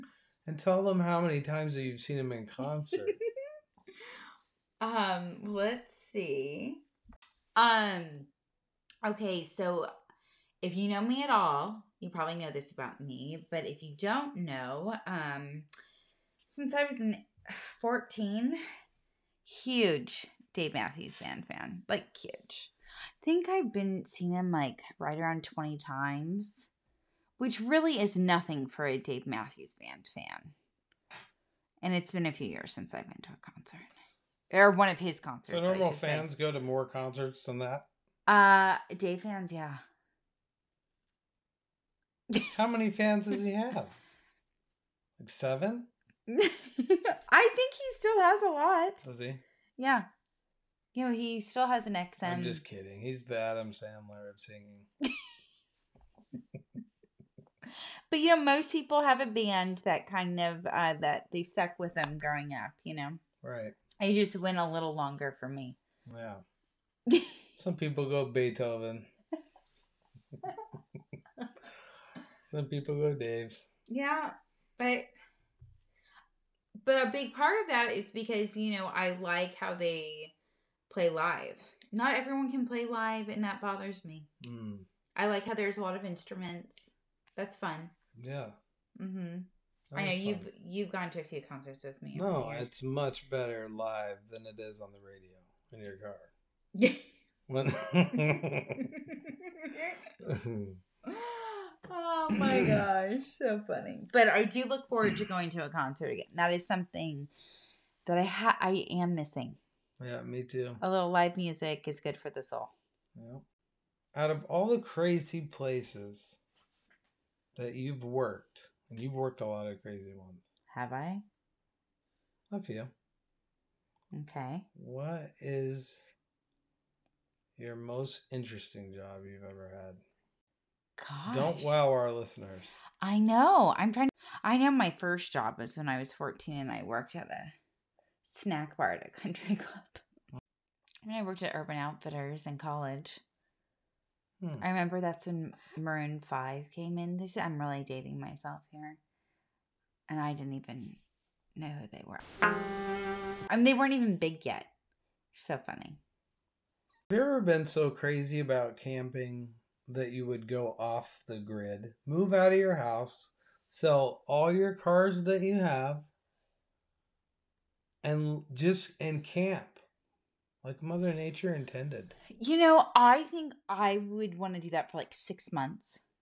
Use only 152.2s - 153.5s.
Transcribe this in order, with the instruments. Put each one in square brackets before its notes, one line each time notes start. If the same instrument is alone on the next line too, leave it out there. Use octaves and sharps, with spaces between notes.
[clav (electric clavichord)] F3 G#3 [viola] G3